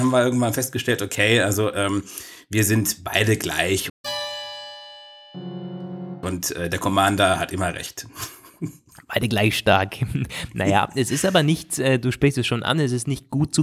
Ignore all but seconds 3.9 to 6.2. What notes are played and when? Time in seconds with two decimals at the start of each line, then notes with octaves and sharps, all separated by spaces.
4.05 D5 G#5 B5
5.34 C#3 F3 F#3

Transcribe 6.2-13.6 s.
und äh, der Commander hat immer recht. Beide gleich stark. naja, es ist aber nicht, äh, du sprichst es schon an, es ist nicht gut zu